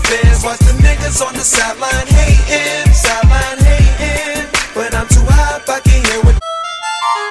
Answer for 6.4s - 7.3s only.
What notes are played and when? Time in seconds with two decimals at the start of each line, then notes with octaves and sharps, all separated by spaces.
6.41 E5
6.63 F5
6.82 F5 A5
7.02 A#5 C6 D6
7.15 G#4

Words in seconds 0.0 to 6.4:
fans watch the niggas on the sideline hating, sideline hating. But I'm too high, I can hear what